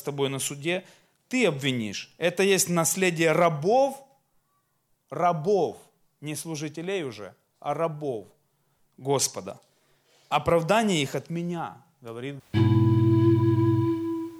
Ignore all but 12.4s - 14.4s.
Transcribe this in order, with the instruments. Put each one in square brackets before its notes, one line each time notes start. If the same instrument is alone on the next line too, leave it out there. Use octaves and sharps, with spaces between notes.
[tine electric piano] G#2 B2 [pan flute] E4